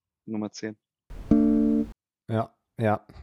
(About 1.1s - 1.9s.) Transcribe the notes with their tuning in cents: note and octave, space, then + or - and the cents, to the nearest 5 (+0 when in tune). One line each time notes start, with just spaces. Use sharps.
A3 +40 D4 +0